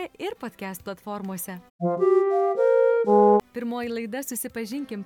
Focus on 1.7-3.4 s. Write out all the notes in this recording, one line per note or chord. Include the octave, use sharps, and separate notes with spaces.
F3 F5
F#4 G4
F5
A#4 C5
G#3 B4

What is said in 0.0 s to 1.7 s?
ir podcast platformose.